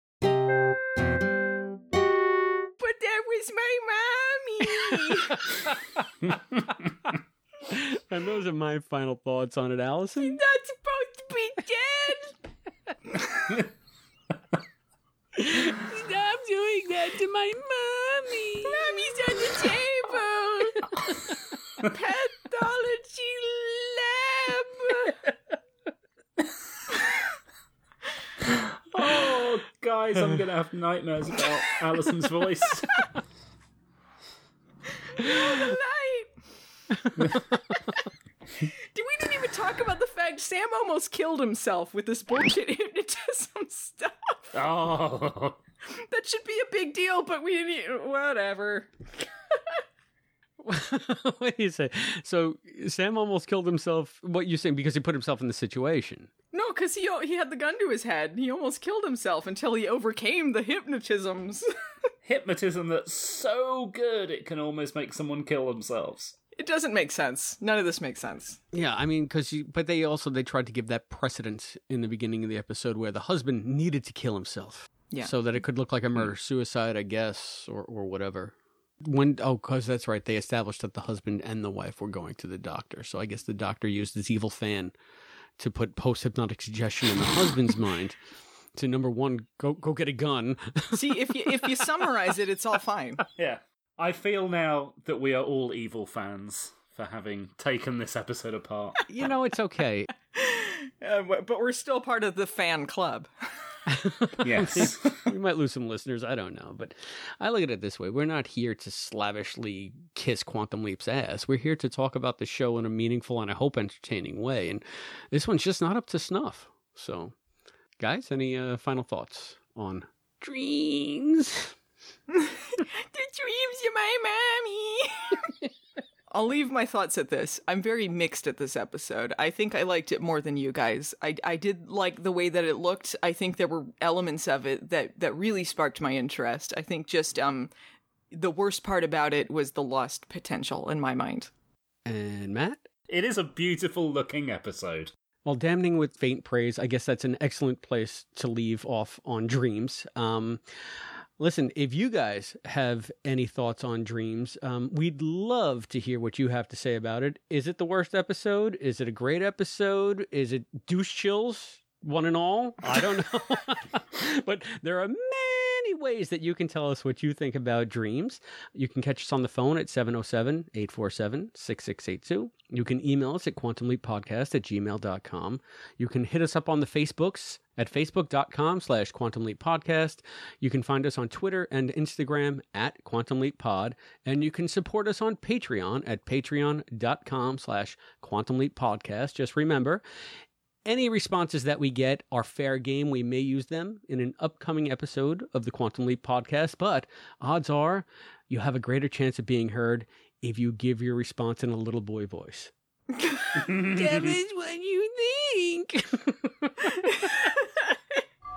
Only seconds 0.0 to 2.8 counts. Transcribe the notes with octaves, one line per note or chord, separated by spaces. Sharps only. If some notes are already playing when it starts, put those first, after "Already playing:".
C3 G4 D#5
C5
E2 B2 C4
G3
F#4 G4 D#5 F#5